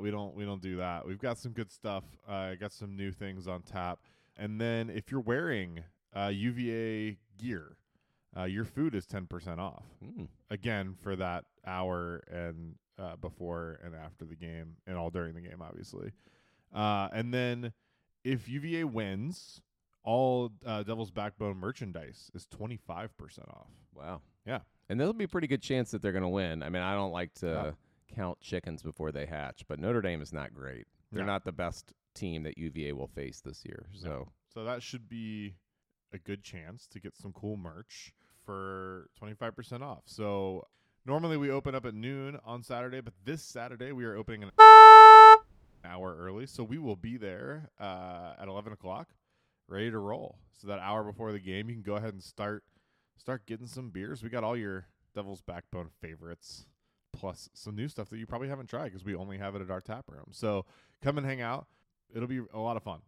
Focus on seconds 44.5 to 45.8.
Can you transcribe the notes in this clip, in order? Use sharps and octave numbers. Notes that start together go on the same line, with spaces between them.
A4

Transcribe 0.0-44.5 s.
We don't. We don't do that. We've got some good stuff. Uh, got some new things on tap. And then if you're wearing uh, UVA gear, uh, your food is 10% off. Mm. Again for that hour and uh, before and after the game, and all during the game, obviously. Uh, and then if UVA wins, all uh, Devil's Backbone merchandise is 25% off. Wow. Yeah. And there'll be a pretty good chance that they're going to win. I mean, I don't like to Yeah. count chickens before they hatch, but Notre Dame is not great. They're No. not the best team that UVA will face this year. So So that should be a good chance to get some cool merch for 25% off. So normally we open up at noon on Saturday, but this Saturday we are opening an